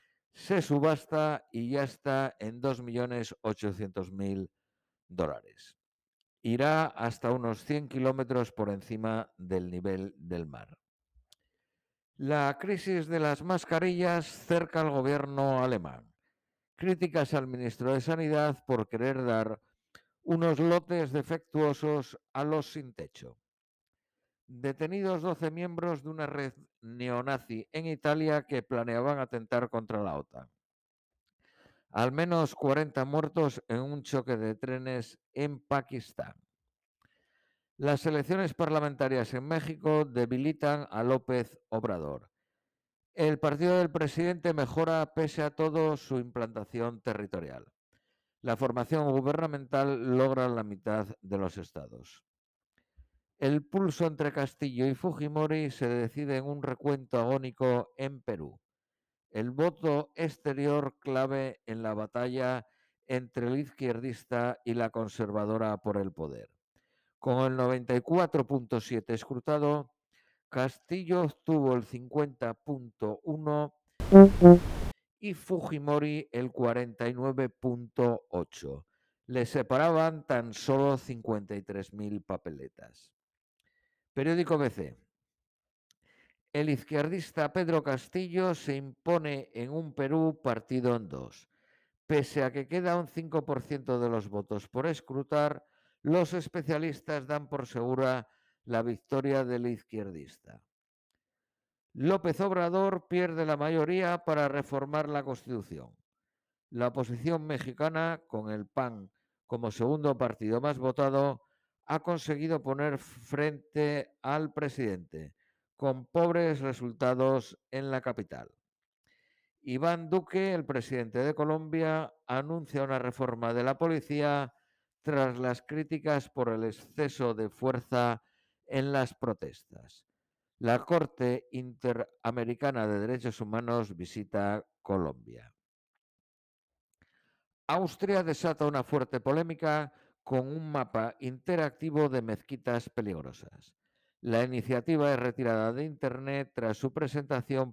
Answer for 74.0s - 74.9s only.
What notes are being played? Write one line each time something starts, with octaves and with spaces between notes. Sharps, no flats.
G3
F3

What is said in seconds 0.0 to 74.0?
se subasta y ya está en 2.800.000 dólares. Irá hasta unos 100 kilómetros por encima del nivel del mar. La crisis de las mascarillas cerca al gobierno alemán. Críticas al ministro de Sanidad por querer dar unos lotes defectuosos a los sin techo. Detenidos 12 miembros de una red neonazi en Italia que planeaban atentar contra la OTAN. Al menos 40 muertos en un choque de trenes en Pakistán. Las elecciones parlamentarias en México debilitan a López Obrador. El partido del presidente mejora pese a todo su implantación territorial. La formación gubernamental logra la mitad de los estados. El pulso entre Castillo y Fujimori se decide en un recuento agónico en Perú. El voto exterior clave en la batalla entre el izquierdista y la conservadora por el poder. Con el 94.7 escrutado, Castillo obtuvo el 50.1